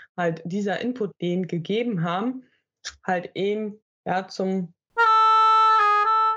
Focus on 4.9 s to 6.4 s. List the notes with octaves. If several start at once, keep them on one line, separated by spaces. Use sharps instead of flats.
A#4
A4
G#4
A4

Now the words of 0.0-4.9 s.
halt dieser Input, den gegeben haben, halt eben ja zum